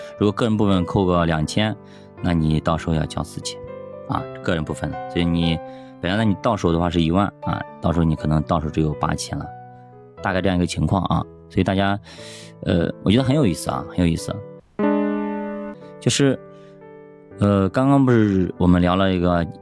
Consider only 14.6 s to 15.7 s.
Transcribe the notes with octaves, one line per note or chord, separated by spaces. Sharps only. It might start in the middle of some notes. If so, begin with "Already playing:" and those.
G#3 D4